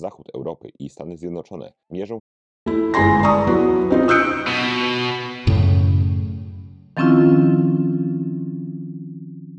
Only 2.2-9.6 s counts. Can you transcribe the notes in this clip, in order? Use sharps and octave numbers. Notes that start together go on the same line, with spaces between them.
A3 E4
G1 G#3 E4 G#5 C6 A#6
D5 A5 A#5 C#6 D#6
F#3 B3 E4 F#4
C4 D#4 F4
D#6 E6 F#6 G6 C#7 D7
B2
F#2 A2 C#3
D#3 F3 C4 C#4 E4 F4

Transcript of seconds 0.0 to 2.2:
Zachód Europy i Stany Zjednoczone mierzą